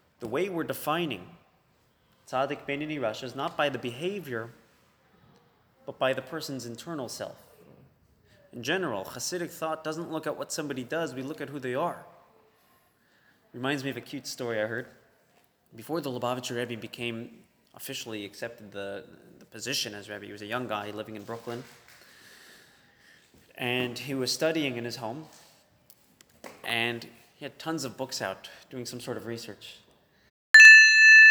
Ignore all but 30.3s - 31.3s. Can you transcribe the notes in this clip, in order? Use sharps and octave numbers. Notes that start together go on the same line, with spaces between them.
A6
E7
A6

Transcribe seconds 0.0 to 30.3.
the way we're defining tzaddik, Beinoni, rasha is not by the behavior, but by the person's internal self. In general, Hasidic thought doesn't look at what somebody does, we look at who they are. Reminds me of a cute story I heard. Before the Lubavitcher Rebbe became officially accepted the, the position as Rebbe, he was a young guy living in Brooklyn. And he was studying in his home. And he had tons of books out doing some sort of research.